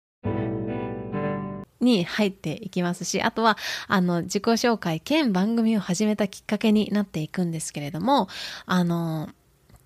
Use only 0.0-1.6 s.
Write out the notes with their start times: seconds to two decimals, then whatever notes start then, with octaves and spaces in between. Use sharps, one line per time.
0.24 B1 A2 G3 A3 B3 E4
0.68 G3 B3
1.12 D3 G3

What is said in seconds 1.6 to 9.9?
に入っていきますし、あとは、あの、自己紹介兼番組を始めたきっかけになっていくんですけれども、あの、